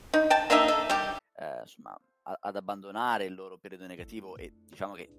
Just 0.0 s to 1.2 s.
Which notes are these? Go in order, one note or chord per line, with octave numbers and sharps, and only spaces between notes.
D#4
G5 A5
A#3 D4 D#4 E5
A4
G3 G4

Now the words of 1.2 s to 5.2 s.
eh, insomma a, ad abbandonare il loro periodo negativo e diciamo che